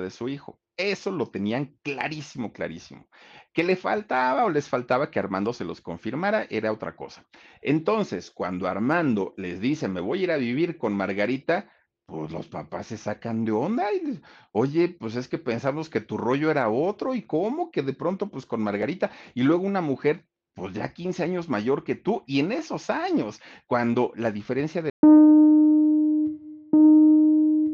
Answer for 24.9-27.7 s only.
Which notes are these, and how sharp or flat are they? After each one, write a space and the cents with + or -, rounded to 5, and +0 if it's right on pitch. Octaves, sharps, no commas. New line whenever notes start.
D#4 -35
D#4 -20